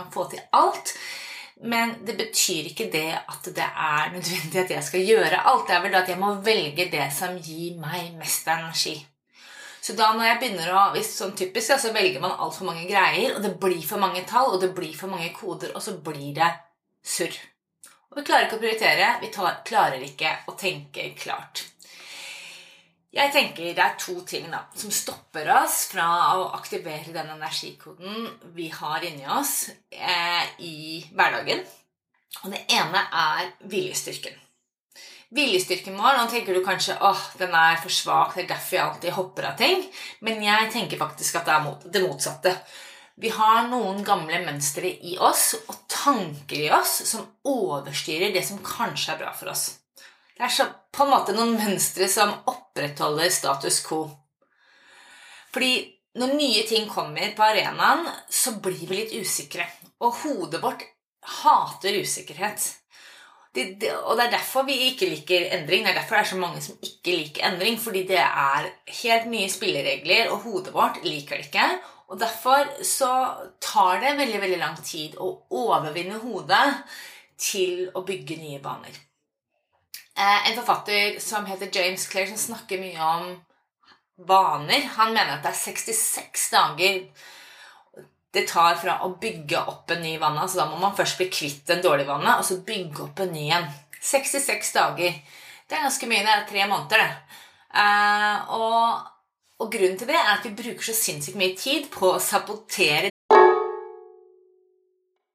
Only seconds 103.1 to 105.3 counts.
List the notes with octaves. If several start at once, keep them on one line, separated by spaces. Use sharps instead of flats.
F#4 G#4 A4